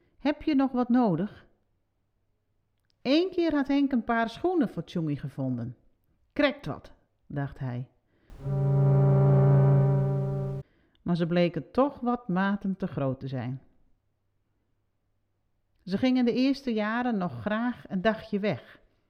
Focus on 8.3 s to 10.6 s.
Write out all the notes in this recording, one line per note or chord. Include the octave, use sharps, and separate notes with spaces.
C#3 G3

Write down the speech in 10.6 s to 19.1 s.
maar ze bleken toch wat maten te groot te zijn. Ze gingen de eerste jaren nog graag een dagje weg,